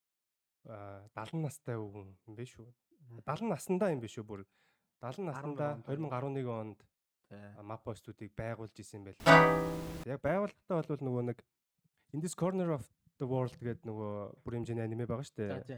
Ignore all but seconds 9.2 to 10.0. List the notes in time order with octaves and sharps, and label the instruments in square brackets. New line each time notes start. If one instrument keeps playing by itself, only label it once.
[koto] E3 C#4 D#4 G4 B4 F#5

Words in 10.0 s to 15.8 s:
Яг байгуулалтаа бол нөгөө нэг In this corner of the world гэдэг нөгөө бүр хэмжээний аниме байгаа шүү дээ.